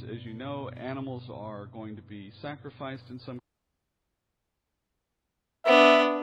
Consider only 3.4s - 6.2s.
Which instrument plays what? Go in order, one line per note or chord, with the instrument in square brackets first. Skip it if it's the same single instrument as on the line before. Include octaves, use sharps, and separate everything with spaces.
[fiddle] B3 D4 [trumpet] E5